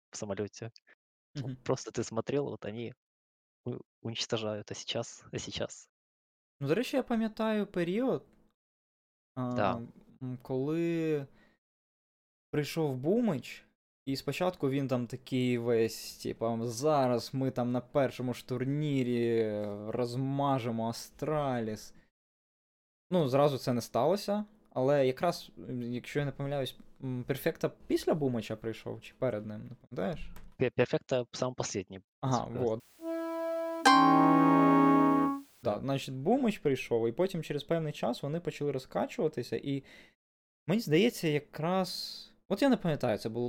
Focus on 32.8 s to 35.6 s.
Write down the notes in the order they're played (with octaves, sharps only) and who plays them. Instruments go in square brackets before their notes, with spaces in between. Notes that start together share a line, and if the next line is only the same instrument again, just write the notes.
[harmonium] E4
[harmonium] E2 D#4 [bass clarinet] C#4 [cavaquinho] G5 C6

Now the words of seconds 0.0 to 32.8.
в самолете. Мгм. Просто ты смотрел, вот они уничтожают, а сейчас, а сейчас. Ну, до речі, я пам'ятаю період, Да. а, коли прийшов Бумич, і спочатку він там такий весь, типа, зараз ми там на першому ж турнірі розмажемо Астраліс. Ну, зразу це не сталося. Але якраз, якщо я не помиляюсь, Перфекта після Бумича прийшов чи перед ним, не пам'ятаєш? Перфекта самый последний. Ага, вот,